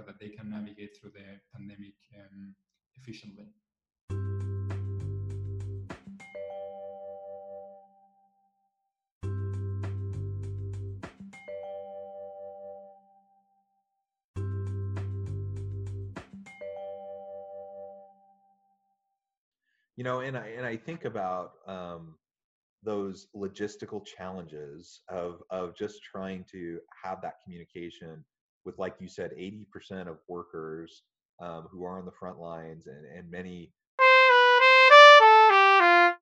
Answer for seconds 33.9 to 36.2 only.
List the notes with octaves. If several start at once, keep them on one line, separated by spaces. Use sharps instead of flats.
C5
B4
C5
D5
A4
G4
F4